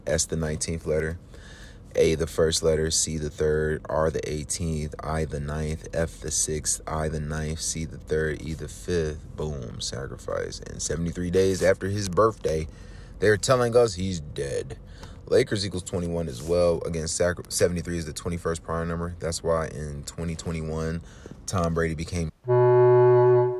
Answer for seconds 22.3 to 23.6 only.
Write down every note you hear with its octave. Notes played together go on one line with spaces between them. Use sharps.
B2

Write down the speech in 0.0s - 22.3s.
S the 19th letter. A the first letter, C the third, R the 18th, I the ninth, F the sixth, I the ninth, C the third, E the fifth. Boom, sacrifice. And 73 days after his birthday, they're telling us he's dead. Lakers equals 21 as well. Again, 73 is the 21st prime number. That's why in 2021, Tom Brady became